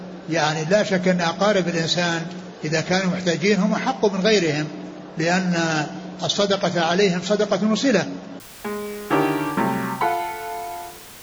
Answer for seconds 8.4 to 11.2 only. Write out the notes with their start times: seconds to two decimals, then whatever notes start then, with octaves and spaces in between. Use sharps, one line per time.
8.64 G#3
9.10 D3 D#3 C#4 E4 G4 A#4
9.57 C3 F#3 G3 A3
10.01 F4 A4 F#5 B5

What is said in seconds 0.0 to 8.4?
يعني لا شك أن أقارب الإنسان إذا كانوا محتاجين هم أحق من غيرهم لأن الصدقة عليهم صدقة وصلة